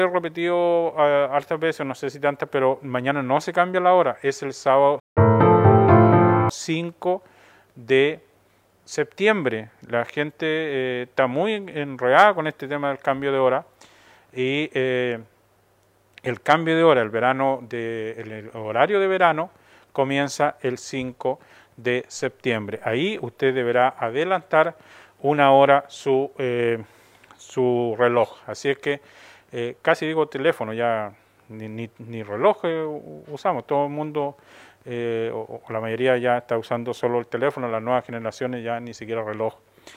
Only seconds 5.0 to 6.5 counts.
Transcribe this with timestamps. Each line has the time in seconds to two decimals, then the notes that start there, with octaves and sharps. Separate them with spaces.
5.17 A2 A#4
5.40 F3 A4
5.64 A2 G4
5.88 A2 F4
6.13 F3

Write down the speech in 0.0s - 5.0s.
he repetido uh, hartas veces, no sé si tantas, pero mañana no se cambia la hora, es el sábado